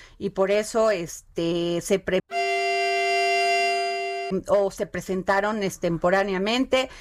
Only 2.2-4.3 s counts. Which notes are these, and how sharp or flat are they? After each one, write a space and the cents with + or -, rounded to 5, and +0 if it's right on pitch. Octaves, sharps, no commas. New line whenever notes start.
G4 +0 F5 -15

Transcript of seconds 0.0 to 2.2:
y por eso este se